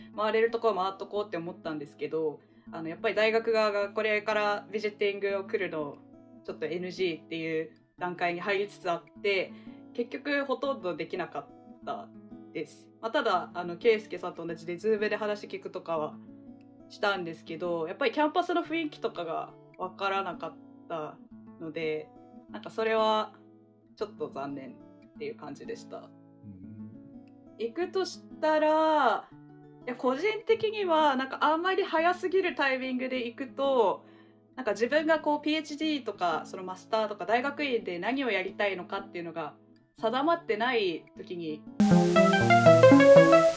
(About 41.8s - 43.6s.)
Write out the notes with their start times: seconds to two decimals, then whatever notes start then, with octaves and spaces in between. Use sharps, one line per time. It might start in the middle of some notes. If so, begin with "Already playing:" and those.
Already playing: G#3 G5
41.91 F3
42.16 G3 E5
42.33 G5
42.41 A#2
42.50 F5
42.66 E3 E5
42.83 C5
42.91 C#4
43.00 C#5
43.16 E3 C#5
43.32 E5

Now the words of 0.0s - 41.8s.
回れるところ回っとこうって思ったんですけど あのやっぱり大学側がこれから visiting を来るの ちょっと NG っていう段階に入りつつあって 結局ほとんどできなかったです、まあ、ただあの圭介さんと同じでズームで話聞くとかはしたんですけどやっぱりキャンパスの雰囲気とかが分からなかったのでなんかそれはちょっと残念っていう感じでした。行くとしたらいや個人的にはなんかあんまり早すぎるタイミングで行くと なんか自分がこう PhD とかそのマスターとか大学院で何をやりたいのかっていうのが 定まってない時に